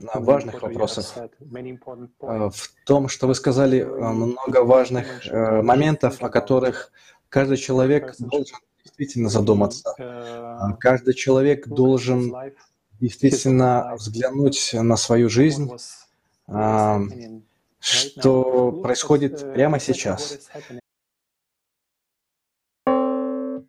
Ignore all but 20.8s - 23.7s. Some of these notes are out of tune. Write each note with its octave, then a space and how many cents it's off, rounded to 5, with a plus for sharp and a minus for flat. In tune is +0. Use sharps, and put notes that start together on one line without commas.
C4 +0 A4 +40 C#5 +40